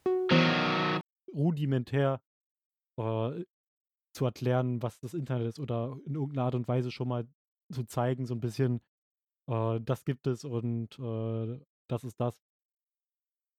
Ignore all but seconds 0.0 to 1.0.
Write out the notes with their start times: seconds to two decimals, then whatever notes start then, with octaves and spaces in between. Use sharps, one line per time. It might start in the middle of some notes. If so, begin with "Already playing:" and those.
0.06 F#4
0.31 D#3 E3 F#3 B3 C5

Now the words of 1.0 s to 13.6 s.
rudimentär äh, zu erklären, was das Internet ist oder in irgendeiner Art und Weise schon mal zu zeigen, so ein bisschen, äh, das gibt es und äh, das ist das.